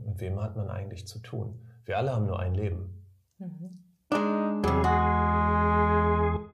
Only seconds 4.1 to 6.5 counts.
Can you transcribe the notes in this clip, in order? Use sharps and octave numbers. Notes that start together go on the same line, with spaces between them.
G#3 D4 D#4
E2 C3 F#3 G3 G#4
G#3 F#4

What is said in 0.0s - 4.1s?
Mit wem hat man eigentlich zu tun? Wir alle haben nur ein Leben. Mhm.